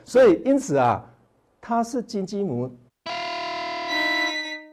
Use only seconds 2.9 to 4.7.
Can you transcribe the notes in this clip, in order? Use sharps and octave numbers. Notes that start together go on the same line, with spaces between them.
E4 F5
D#4 B6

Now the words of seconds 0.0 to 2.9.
所以因此啊，他是金鸡母